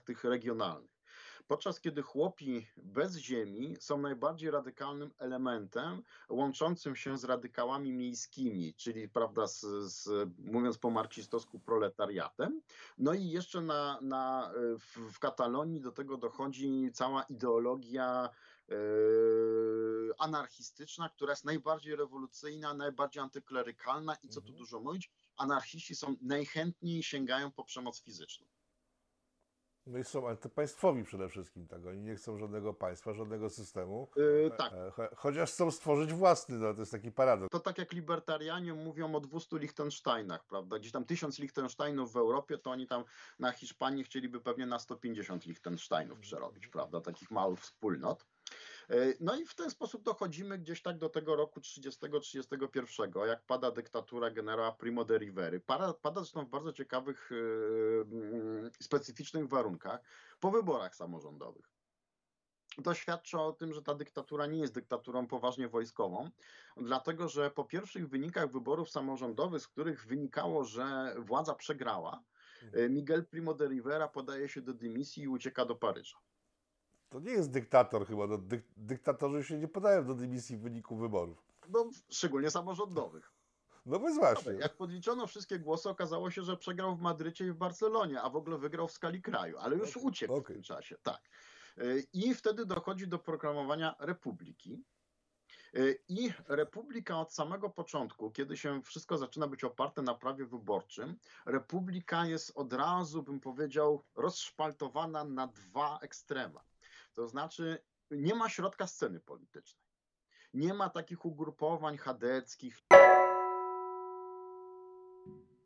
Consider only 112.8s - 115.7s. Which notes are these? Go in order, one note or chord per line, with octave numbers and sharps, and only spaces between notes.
F#4 C#5 F#5 B5 E6 B6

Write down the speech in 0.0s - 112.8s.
tych regionalnych. Podczas kiedy chłopi bez ziemi są najbardziej radykalnym elementem łączącym się z radykałami miejskimi, czyli prawda, z, z mówiąc po marcistowsku proletariatem. No i jeszcze na, na, w, w Katalonii do tego dochodzi cała ideologia e, anarchistyczna, która jest najbardziej rewolucyjna, najbardziej antyklerykalna i co tu mhm. dużo mówić, anarchiści są najchętniej sięgają po przemoc fizyczną. No i są antypaństwowi przede wszystkim, tak? Oni nie chcą żadnego państwa, żadnego systemu. Yy, tak. Chociaż chcą stworzyć własny, no to jest taki paradoks. To tak jak libertarianie mówią o 200 Liechtensteinach, prawda? Gdzieś tam 1000 Liechtensteinów w Europie, to oni tam na Hiszpanii chcieliby pewnie na 150 Liechtensteinów przerobić, prawda? Takich małych wspólnot. E, no i w ten sposób dochodzimy gdzieś tak do tego roku 30-31, jak pada dyktatura generała Primo de Rivera. Pada, pada zresztą w bardzo ciekawych, e, mm, specyficznych warunkach po wyborach samorządowych. To świadczy o tym, że ta dyktatura nie jest dyktaturą poważnie wojskową, dlatego że po pierwszych wynikach wyborów samorządowych, z których wynikało, że władza przegrała, e, Miguel Primo de Rivera podaje się do dymisji i ucieka do Paryża. To nie jest dyktator chyba. No, dyk dyktatorzy się nie podają do dymisji w wyniku wyborów. No, szczególnie samorządowych. No więc właśnie. Jak podliczono wszystkie głosy, okazało się, że przegrał w Madrycie i w Barcelonie, a w ogóle wygrał w skali kraju, ale już okay. uciekł okay. w tym czasie. Tak. I wtedy dochodzi do proklamowania republiki. I republika od samego początku, kiedy się wszystko zaczyna być oparte na prawie wyborczym, republika jest od razu, bym powiedział, rozszpaltowana na dwa ekstrema. To znaczy, nie ma środka sceny politycznej. Nie ma takich ugrupowań chadeckich,